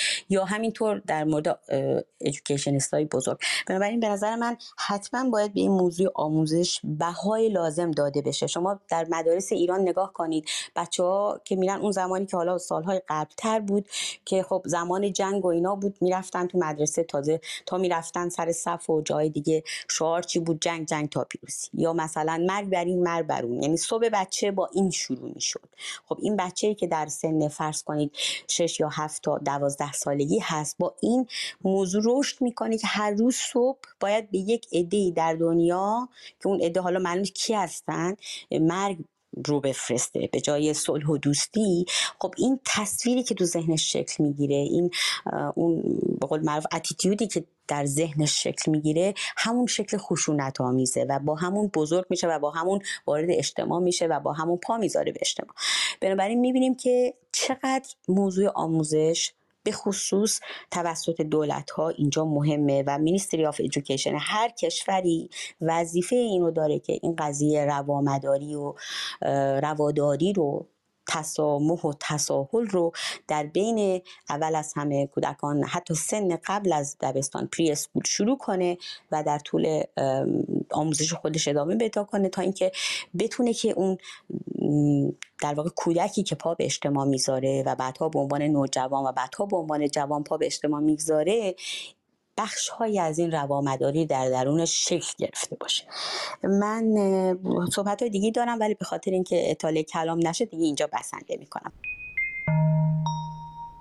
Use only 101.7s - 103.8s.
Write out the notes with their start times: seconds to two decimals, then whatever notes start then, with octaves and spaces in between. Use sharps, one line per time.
101.84 D#7
102.17 C7
102.48 D#3
103.06 A#5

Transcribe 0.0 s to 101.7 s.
یا همینطور در مورد ایژوکیشنیست های بزرگ. بنابراین به نظر من حتما باید به این موضوع آموزش بهای لازم داده بشه. شما در مدارس ایران نگاه کنید. بچه ها که میرن اون زمانی که حالا سالهای قبلتر بود که خب زمان جنگ و اینا بود می‌رفتن تو مدرسه تازه تا می‌رفتن سر صف و جای دیگه شعار چی بود؟ جنگ جنگ تا پیروزی. یا مثلا مرگ بر این مرگ بر اون. یعنی صبح بچه با این شروع می‌شد. خب این بچه‌ای که در سن فرض کنید یا هفت تا دوازده سالگی هست با این موضوع رشد می‌کنه که هر روز صبح باید به یک عده در دنیا که اون عده حالا معلوم کی هستن مرگ رو بفرسته به جای صلح و دوستی. خب این تصویری که تو ذهنش شکل می‌گیره این اون به قول معروف اتیتیودی که در ذهنش شکل می‌گیره همون شکل خشونت آمیزه و با همون بزرگ میشه و با همون وارد اجتماع میشه و با همون پا می‌ذاره به اجتماع. بنابراین می‌بینیم که چقدر موضوع آموزش به خصوص توسط دولت ها اینجا مهمه و ministry of education هر کشوری وظیفه اینو داره که این قضیه رومداری و رواداری رو تسامح و تساهل رو در بین اول از همه کودکان حتی سن قبل از دبستان preschool شروع کنه و در طول آموزش خودش ادامه پیدا کنه تا اینکه بتونه که اون در واقع کودکی که پا به اجتماع می‌ذاره و بعدها به عنوان نوجوان و بعدها به عنوان جوان پا به اجتماع می‌گذاره بخش های از این روامداری در درونش شکل گرفته باشه. من صحبت های دیگه دارم ولی به خاطر اینکه اطاله کلام نشه دیگه اینجا بسنده می‌کنم.